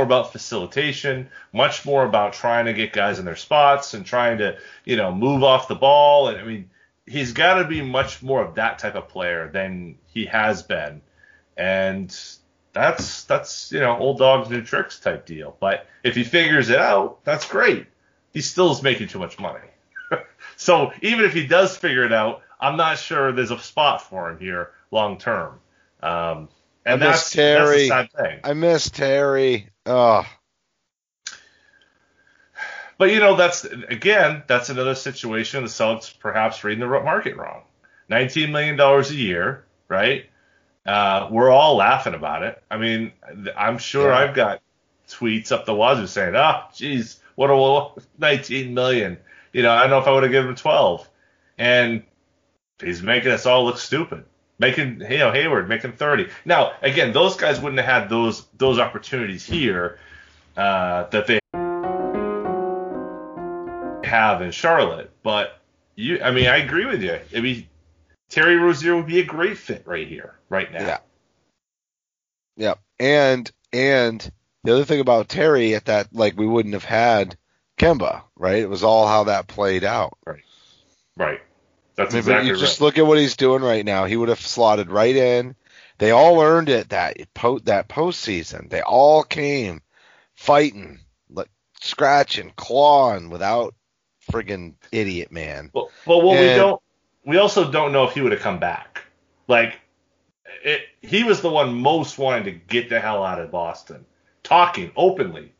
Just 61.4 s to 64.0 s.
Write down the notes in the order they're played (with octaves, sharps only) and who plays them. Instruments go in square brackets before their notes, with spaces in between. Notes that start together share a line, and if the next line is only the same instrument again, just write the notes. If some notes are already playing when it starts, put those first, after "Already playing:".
[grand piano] F3 F4
F#3 F#4
C4 D#4
G#3 G#4
F3 F#3 F#4
C4 D#4
F3 F4
F4
C4 D#4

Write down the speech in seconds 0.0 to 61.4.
about facilitation, much more about trying to get guys in their spots and trying to you know move off the ball. And I mean, he's got to be much more of that type of player than he has been, and that's that's you know old dogs new tricks type deal. But if he figures it out, that's great. He still is making too much money. so even if he does figure it out, I'm not sure there's a spot for him here long term. Um, and I that's, Terry. that's the sad thing. I miss Terry. Oh, but you know, that's again, that's another situation. The Celtics perhaps reading the market wrong. Nineteen million dollars a year, right? Uh, we're all laughing about it. I mean, I'm sure yeah. I've got tweets up the wazoo saying, "Ah, oh, geez, what a 19 million." You know, I don't know if I would have given him 12. And he's making us all look stupid. Making you know Hayward making 30. Now, again, those guys wouldn't have had those those opportunities here uh, that they